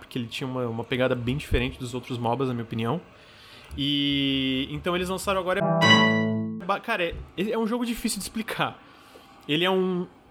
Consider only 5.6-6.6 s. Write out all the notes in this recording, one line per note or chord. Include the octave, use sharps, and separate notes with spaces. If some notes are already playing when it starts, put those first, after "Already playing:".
Already playing: E3 G3
A2 B5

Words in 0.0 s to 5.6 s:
porque ele tinha uma, uma pegada bem diferente dos outros MOBAs, na minha opinião. E então eles lançaram agora.